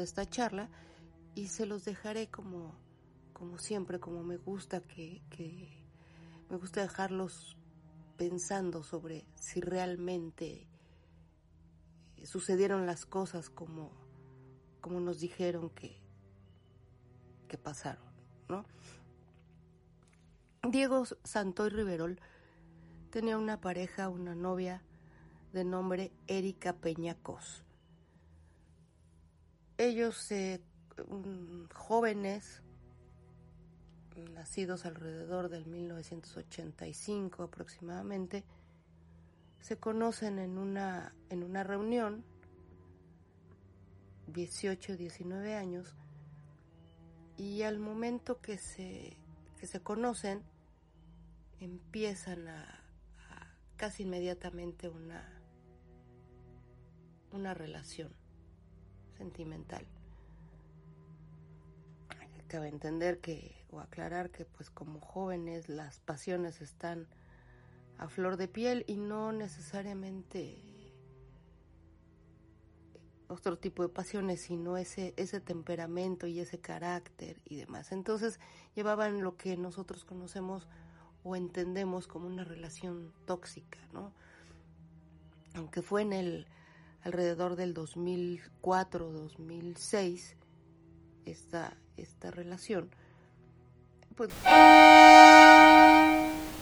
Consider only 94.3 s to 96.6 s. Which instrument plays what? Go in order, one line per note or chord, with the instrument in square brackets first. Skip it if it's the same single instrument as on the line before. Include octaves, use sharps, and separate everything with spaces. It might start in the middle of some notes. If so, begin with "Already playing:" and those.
[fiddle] D#4 G5 [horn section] F#5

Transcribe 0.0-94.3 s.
esta charla y se los dejaré como, como siempre, como me gusta que, que me gusta dejarlos pensando sobre si realmente sucedieron las cosas como, como nos dijeron que, que pasaron, ¿no? Diego Santoy Riverol tenía una pareja, una novia, de nombre Erika Peñacos. Ellos, eh, jóvenes, nacidos alrededor del 1985 aproximadamente, se conocen en una, en una reunión, 18, 19 años, y al momento que se, que se conocen, empiezan a, a casi inmediatamente una, una relación sentimental. Cabe entender que, o aclarar que pues como jóvenes las pasiones están a flor de piel y no necesariamente otro tipo de pasiones, sino ese, ese temperamento y ese carácter y demás. Entonces llevaban lo que nosotros conocemos o entendemos como una relación tóxica, ¿no? Aunque fue en el alrededor del 2004-2006 esta, esta relación. Pues